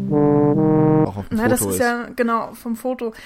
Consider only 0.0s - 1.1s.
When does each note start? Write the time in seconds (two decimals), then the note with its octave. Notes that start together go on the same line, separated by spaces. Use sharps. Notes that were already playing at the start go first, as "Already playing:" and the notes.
Already playing: C3 G3
0.10 D3 D#3
0.33 C3
0.55 D#3 G3
0.77 C3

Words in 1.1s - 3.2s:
auch auf dem Na, Foto das ist, ja genau vom Foto.